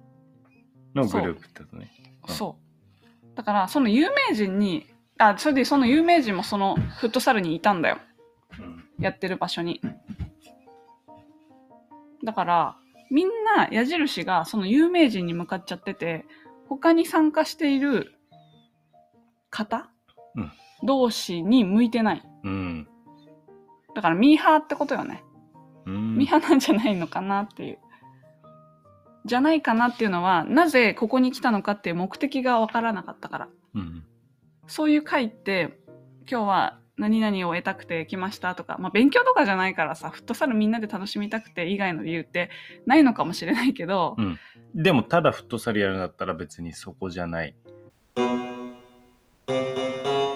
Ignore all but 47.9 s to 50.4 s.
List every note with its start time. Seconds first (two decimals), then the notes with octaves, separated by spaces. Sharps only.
48.17 B2
49.48 C3
49.76 C3
50.05 C#3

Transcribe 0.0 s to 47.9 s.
のグループってことね。うんそう。だから、その有名人に、あ、それでその有名人もそのフットサルにいたんだよ。うん。やってる場所に。だから、みんな矢印がその有名人に向かっちゃってて、他に参加している方、うん同士に向いてない。うん。だからミーハーってことよね。うん。ミーハーなんじゃないのかなっていう。じゃないかなっていうのは、なぜここに来たのかっていう目的がわからなかったから。うん。そういう会って、今日は何々を得たくて来ましたとか、まあ勉強とかじゃないからさ、フットサルみんなで楽しみたくて以外の理由ってないのかもしれないけど、でも、ただフットサルやるんだったら別にそこじゃない。